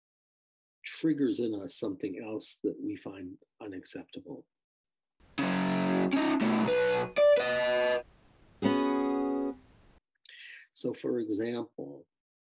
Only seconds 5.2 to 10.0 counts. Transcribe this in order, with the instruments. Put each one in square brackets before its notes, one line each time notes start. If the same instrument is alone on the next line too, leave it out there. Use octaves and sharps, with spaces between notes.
[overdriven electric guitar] C#3 F#3
C#4 D#4
B2 A3
B1 B4
D5
B4 D#5
[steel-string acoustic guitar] B3 C#4 F#4 G#4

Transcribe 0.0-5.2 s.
triggers in us something else that we find unacceptable.